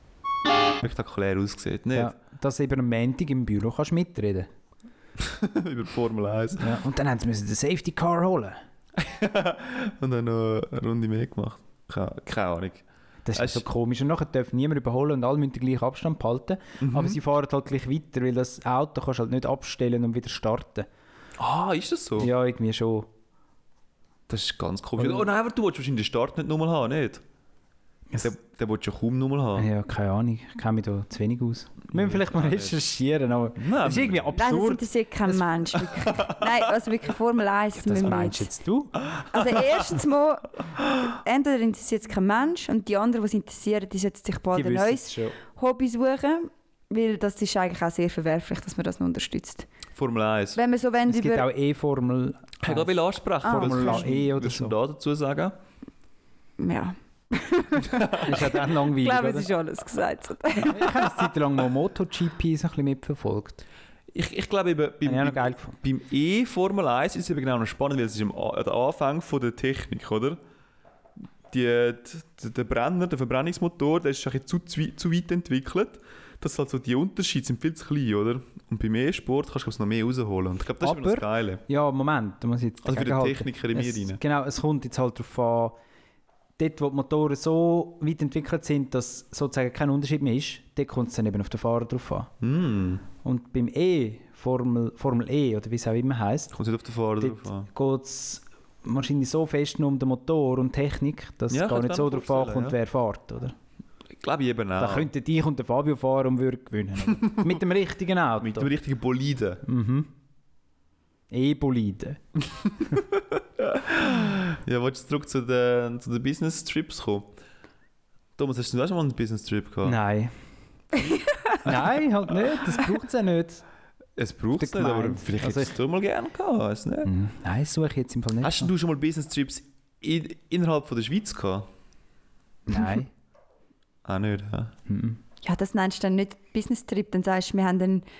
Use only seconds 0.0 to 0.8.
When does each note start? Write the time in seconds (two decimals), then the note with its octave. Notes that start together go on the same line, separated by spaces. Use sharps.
0.24 C#6
0.46 D4 G4 G#4 F5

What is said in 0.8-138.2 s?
spektakulär aussieht. so. Nicht? Ja, dass du eben am Montag im Büro kannst mitreden Über die Formel 1. ja. Und dann haben sie den Safety Car holen. Und dann noch eine Runde mehr gemacht. Keine, keine Ahnung. Das ist so komisch. Und nachher darf niemand überholen und alle müssen den gleichen Abstand behalten. Mhm. Aber sie fahren halt gleich weiter, weil das Auto kannst halt nicht abstellen und wieder starten. Ah, ist das so? Ja, irgendwie schon. Das ist ganz komisch. Oh nein, aber du willst wahrscheinlich den Start nicht nochmal haben, nicht? Es- Der, der willst du ja kaum nochmal haben. Ja, keine Ahnung. Ich kenne mich da zu wenig aus. Wir müssen vielleicht mal recherchieren, aber Nein, das ist irgendwie Nein, das absurd. interessiert kein Mensch. Wirklich. Nein, also wirklich Formel 1. Das meinst jetzt- jetzt du? Also erstens mal, entweder interessiert es kein Mensch und die anderen, die es interessieren, die sollten sich bald ein neues. Hobby suchen. Weil das ist eigentlich auch sehr verwerflich, dass man das noch unterstützt. Formel 1. Wenn wir so Es gibt auch E-Formel. Ich kann gerade ansprechen. Ah, was Formel du- E oder würdest du so. da dazu sagen? Ja, ist ja dann ich langweilig, glaube, oder? es ist alles gesagt. Ich habe eine Zeit lang mal MotoGP so ein bisschen mitverfolgt. Ich, ich glaube, eben, ich beim, gefunden. beim E-Formel 1 ist es eben genau noch spannend, weil es ist am der Anfang von der Technik, oder? Die, die, der Brenner, der Verbrennungsmotor, der ist ein bisschen zu, zu, weit entwickelt. Das halt so, die Unterschiede sind viel zu klein, oder? Und beim E-Sport kannst du ich, noch mehr rausholen. Und ich glaube, das ist Aber- das Geile. Ja, Moment, da muss ich jetzt Also für den. Techniker in mir es, rein. Genau, es kommt jetzt halt darauf an, dort wo die Motoren so weit entwickelt sind, dass sozusagen kein Unterschied mehr ist, dort kommt es dann eben auf den Fahrer drauf an. Hm. Und beim E, Formel, Formel E oder wie es auch immer heisst, Kommt nicht auf den Fahrer drauf an. geht es wahrscheinlich so fest nur um den Motor und Technik, dass Ja, es gar nicht so vorstellen, ankommt, ja. wer fährt, oder? Glaube ich eben Da auch. könnte ich und der Fabio fahren und würden gewinnen. Mit dem richtigen Auto. Mit dem richtigen Boliden. mhm. E-Bolide. Ja, willst du zurück zu den, zu den Business-Trips kommen? Thomas, hast du auch schon mal einen Business-Trip gehabt? Nein. Nein, halt nicht. Das braucht es ja nicht. Es braucht es nicht, aber vielleicht Also hättest du mal gerne gehabt, weiss nicht. Mhm. Nein, suche ich jetzt im Fall nicht. Hast du schon mal Business-Trips in, innerhalb von der Schweiz gehabt? Nein. Auch nicht, ja. Ja, das nennst du dann nicht Business-Trip, dann sagst du, wir haben eine